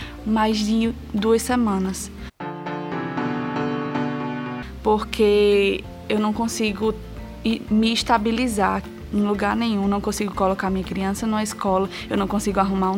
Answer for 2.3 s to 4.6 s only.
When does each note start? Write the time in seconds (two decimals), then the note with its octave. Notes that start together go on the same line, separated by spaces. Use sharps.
2.40 D3 F3
2.66 D3 F3
2.92 C3 E3
3.17 B2 D3
3.56 B2 D3
3.94 B2 D3
4.20 B2
4.46 B2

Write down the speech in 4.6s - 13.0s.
porque eu não consigo me estabilizar em lugar nenhum, não consigo colocar minha criança numa escola, eu não consigo arrumar um